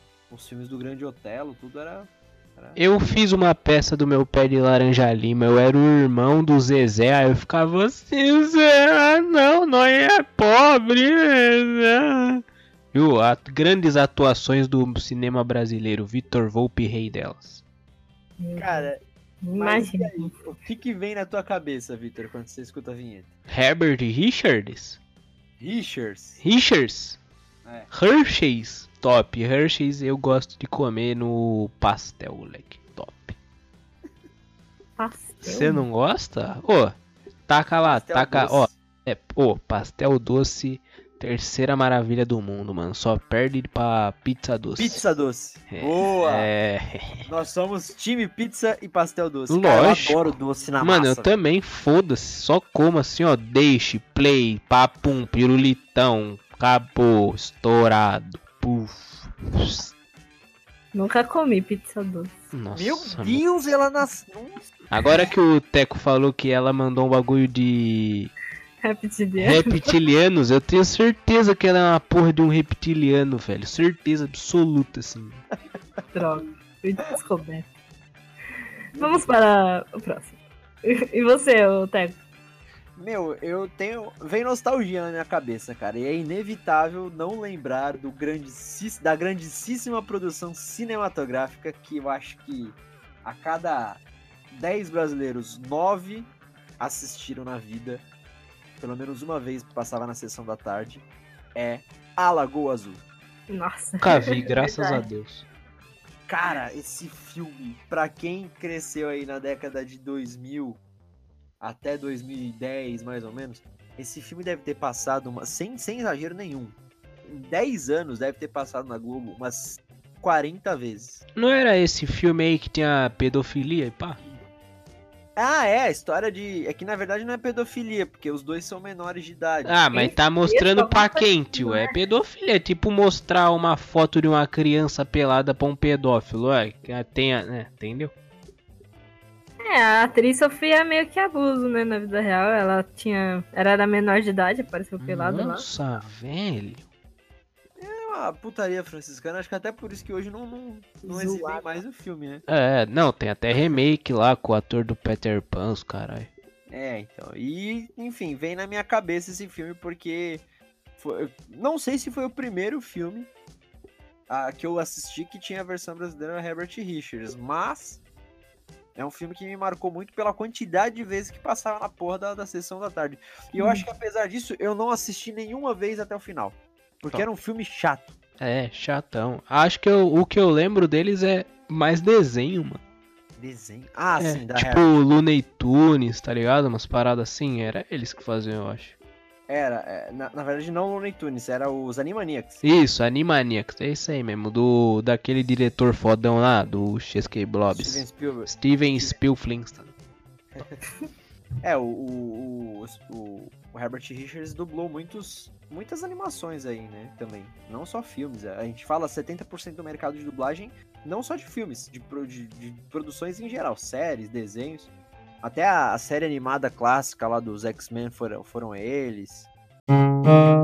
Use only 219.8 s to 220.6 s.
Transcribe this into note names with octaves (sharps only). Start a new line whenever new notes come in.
C#3
D#3